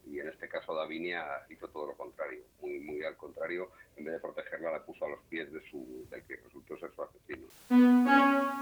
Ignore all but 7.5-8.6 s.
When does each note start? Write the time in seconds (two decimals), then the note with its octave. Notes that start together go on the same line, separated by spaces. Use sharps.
7.70 B3
8.06 C#4